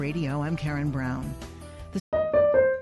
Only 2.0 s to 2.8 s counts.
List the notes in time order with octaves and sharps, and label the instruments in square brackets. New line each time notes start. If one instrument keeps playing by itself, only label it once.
[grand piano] D#5
D5
C5